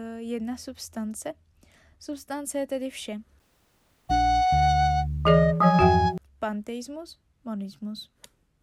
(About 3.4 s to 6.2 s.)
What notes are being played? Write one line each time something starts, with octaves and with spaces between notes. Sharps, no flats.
A#1 D4 F#5
D2
E3 G#4 D5 D#5
F3 F#3 C#5 G#5
E2 G2 E3 F#4 E5 G5